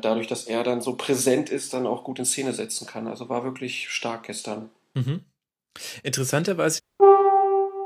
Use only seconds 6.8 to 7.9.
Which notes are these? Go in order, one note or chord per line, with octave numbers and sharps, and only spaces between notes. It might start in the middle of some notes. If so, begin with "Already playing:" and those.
G4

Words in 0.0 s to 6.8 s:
dadurch, dass er dann so präsent ist, dann auch gut in Szene setzen kann. Also war wirklich stark gestern. Mhm. Interessanterweise